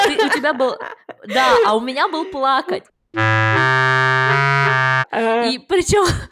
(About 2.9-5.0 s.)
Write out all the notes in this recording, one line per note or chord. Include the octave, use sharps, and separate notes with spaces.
A2
C3
C#3
C3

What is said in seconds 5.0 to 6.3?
А. И причем